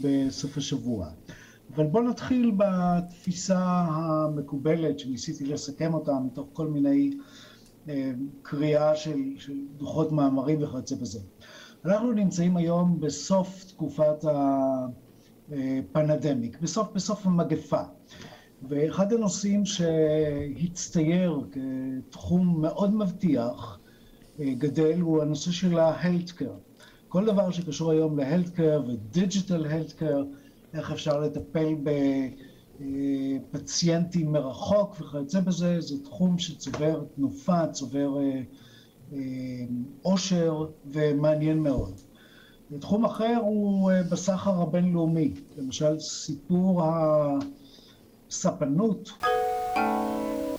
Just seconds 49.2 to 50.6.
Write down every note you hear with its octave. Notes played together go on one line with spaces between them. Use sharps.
A4 B4 F#5 D#6 G#6
A3 C#4 D#4 B4 G5 G#5 F6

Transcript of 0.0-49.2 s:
בסוף השבוע. אבל בואו נתחיל בתפיסה המקובלת שניסיתי לסכם אותה מתוך כל מיני אה, קריאה של, של דוחות מאמרים וכיוצא בזה. אנחנו נמצאים היום בסוף תקופת הפנדמיק, בסוף, בסוף המגפה. ואחד הנושאים שהצטייר כתחום מאוד מבטיח, גדל, הוא הנושא של ה-healthcare. כל דבר שקשור היום ל-healthcare ו-digital healthcare, איך אפשר לטפל בפציינטים מרחוק וכיוצא בזה, זה תחום שצובר תנופה, צובר עושר ומעניין מאוד. תחום אחר הוא בסחר הבינלאומי, למשל סיפור הספנות